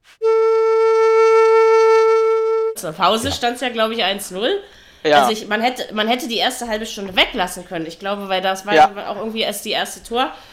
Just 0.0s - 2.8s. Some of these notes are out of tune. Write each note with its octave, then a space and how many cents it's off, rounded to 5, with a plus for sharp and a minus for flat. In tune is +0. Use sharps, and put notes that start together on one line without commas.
A4 +25